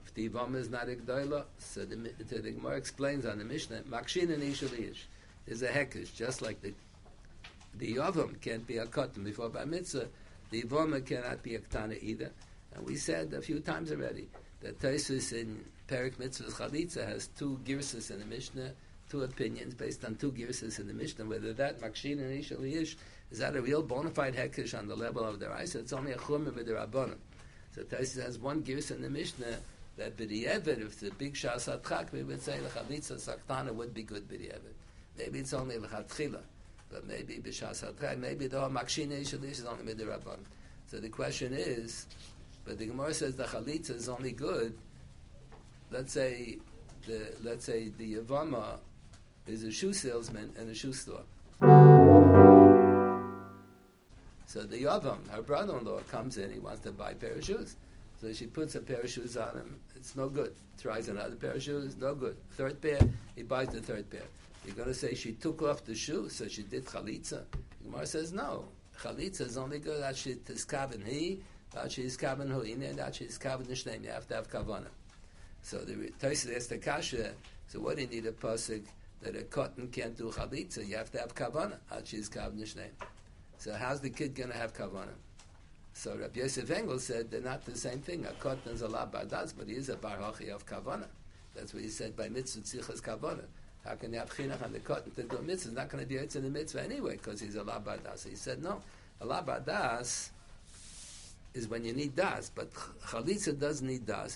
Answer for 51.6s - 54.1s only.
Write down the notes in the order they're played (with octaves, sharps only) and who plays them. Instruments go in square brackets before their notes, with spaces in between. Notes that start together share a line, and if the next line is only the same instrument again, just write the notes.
[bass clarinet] D3 [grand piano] G3 B3 F#4
[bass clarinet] F#2
G2
F#2
[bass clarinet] G2 [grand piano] G3 B3 F#4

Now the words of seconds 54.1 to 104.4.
So the Yavam, her brother-in-law, comes in. He wants to buy a pair of shoes. So she puts a pair of shoes on him. It's no good. Tries another pair of shoes. No good. Third pair. He buys the third pair. You're going to say she took off the shoe, so she did chalitza. Gemara says no. Chalitza is only good that she is kaven he, that she is kaven and that she is kaven. You have to have kavana. So the Taisa asked the kasha. So what do you need a pasuk that a cotton can't do chalitza? You have to have kavana. That she is kaven. So how's the kid going to have kavana? So Rabbi Yosef Engel said they're not the same thing. A cotton is a la bardas, but he is a bar of kavana. That's what he said by mitzvah tzichas kavana. How can the have and the cotton to do a mitzvah? Not going to do be in the mitzvah anyway because he's a la bardas. So he said no. A la bardas is when you need das, but chalitza doesn't need das.